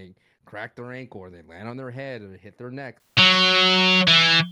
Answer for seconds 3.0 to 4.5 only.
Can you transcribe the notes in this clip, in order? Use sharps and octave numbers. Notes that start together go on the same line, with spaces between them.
F#3
E3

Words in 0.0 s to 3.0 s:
they crack their ankle or they land on their head or hit their neck.